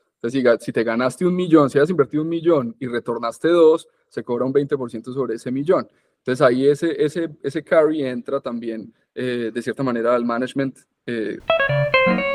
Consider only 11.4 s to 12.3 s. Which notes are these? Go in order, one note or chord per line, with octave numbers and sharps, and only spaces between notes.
E5
C#5
C#3 D5
C5
F#3 A#3 D#4
C#5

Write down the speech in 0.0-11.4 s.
Entonces, si te ganaste un millón, si has invertido un millón y retornaste dos, se cobra un 20% sobre ese millón. Entonces ahí ese, ese, ese carry entra también eh, de cierta manera al management eh,